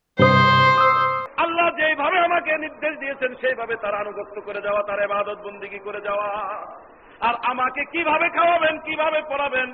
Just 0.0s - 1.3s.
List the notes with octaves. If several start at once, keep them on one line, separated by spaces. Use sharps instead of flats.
G2 C3 C5 D#6
D#6 E6